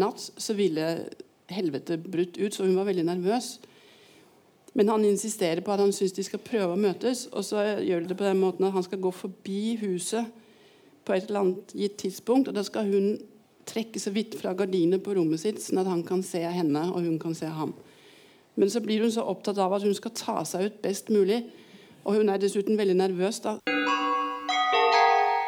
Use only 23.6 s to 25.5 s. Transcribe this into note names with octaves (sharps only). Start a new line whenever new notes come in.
D4 B4 F#6
B5 C#6
F#5 D#6 C7 C#7
G#4 A#4 F5 A5
F#5 G5 A#5 G#6 C#7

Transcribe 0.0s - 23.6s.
natt, så ville helvete brutt ut. Så hun var veldig nervøs. Men han insisterer på at han syns de skal prøve å møtes. Og så gjør de det på den måten at han skal gå forbi huset på et eller annet gitt tidspunkt. Og da skal hun trekke så vidt fra gardinet på rommet sitt, sånn at han kan se henne og hun kan se ham. Men så blir hun så opptatt av at hun skal ta seg ut best mulig. Og hun er dessuten veldig nervøs, da,